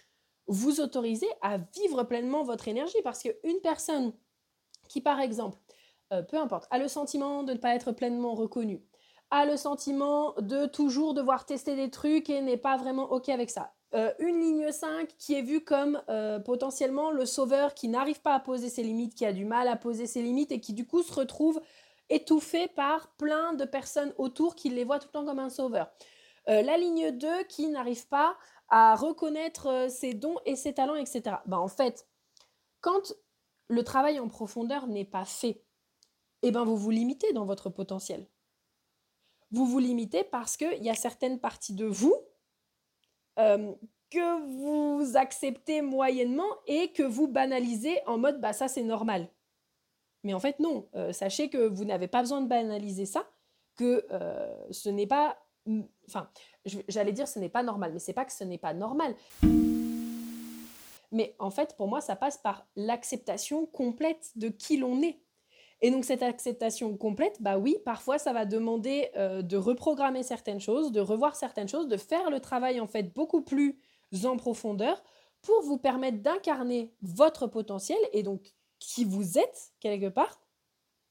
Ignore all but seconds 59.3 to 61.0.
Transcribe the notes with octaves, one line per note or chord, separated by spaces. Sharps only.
A#3 D#4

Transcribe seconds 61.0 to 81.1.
Mais en fait, pour moi, ça passe par l'acceptation complète de qui l'on est. Et donc cette acceptation complète, bah oui, parfois ça va demander euh, de reprogrammer certaines choses, de revoir certaines choses, de faire le travail en fait beaucoup plus en profondeur pour vous permettre d'incarner votre potentiel et donc qui vous êtes quelque part.